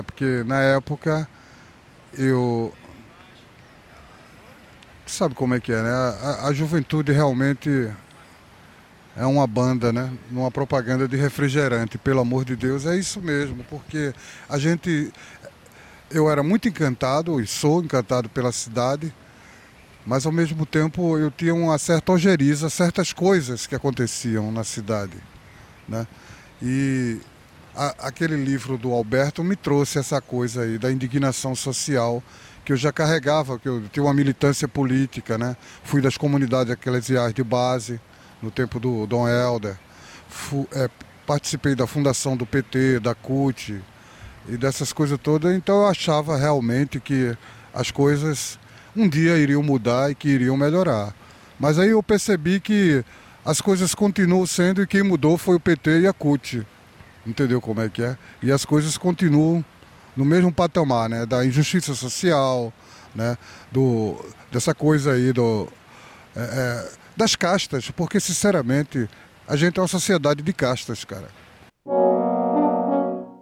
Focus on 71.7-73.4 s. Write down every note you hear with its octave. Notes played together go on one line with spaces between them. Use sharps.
B2 F#3 A#3 C#4
D4
C#4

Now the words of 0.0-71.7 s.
Porque na época eu. Sabe como é que é, né? A, a juventude realmente é uma banda, né? Numa propaganda de refrigerante, pelo amor de Deus, é isso mesmo, porque a gente. Eu era muito encantado e sou encantado pela cidade, mas ao mesmo tempo eu tinha uma certa ojeriza, certas coisas que aconteciam na cidade, né? E a, aquele livro do Alberto me trouxe essa coisa aí da indignação social que eu já carregava, que eu tinha uma militância política, né? Fui das comunidades eclesiais de base no tempo do Dom Helder, é, participei da fundação do PT, da CUT e dessas coisas todas, então eu achava realmente que as coisas um dia iriam mudar e que iriam melhorar. Mas aí eu percebi que as coisas continuam sendo e quem mudou foi o PT e a CUT entendeu como é que é? E as coisas continuam no mesmo patamar, né? Da injustiça social, né? Do, dessa coisa aí do, é, é, das castas, porque sinceramente a gente é uma sociedade de castas, cara.